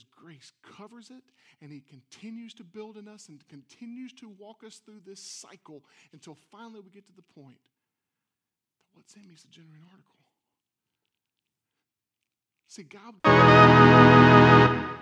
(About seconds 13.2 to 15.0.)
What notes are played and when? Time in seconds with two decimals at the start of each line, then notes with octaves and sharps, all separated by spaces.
13.25 E2 B2 G#3 D#4 C#5
13.48 D#5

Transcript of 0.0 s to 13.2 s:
grace covers it, and He continues to build in us and continues to walk us through this cycle until finally we get to the point that what's in me is a genuine article. See, God